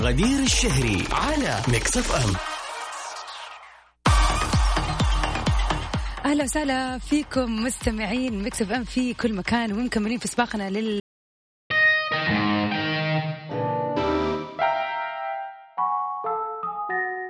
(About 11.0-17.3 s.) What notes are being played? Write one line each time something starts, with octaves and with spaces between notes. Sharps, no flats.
D#5
A#4 G5
F2 G#2
D#3 G5
A#2 C#3 E3 D4
D#2 G3 C4 D#4 E4 E5 D6
E5 F5 G5 A#5
F#5 G#5 B5 C#6
A4 F5 A5 E6
G#5 D#6
F#4 F#5 A6 A#6